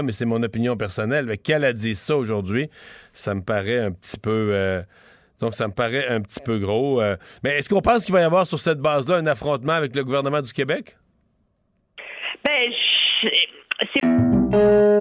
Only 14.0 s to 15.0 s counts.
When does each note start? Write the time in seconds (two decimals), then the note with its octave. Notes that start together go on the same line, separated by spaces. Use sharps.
14.03 E2
14.18 A2
14.32 B1 C3 G3
14.53 G#3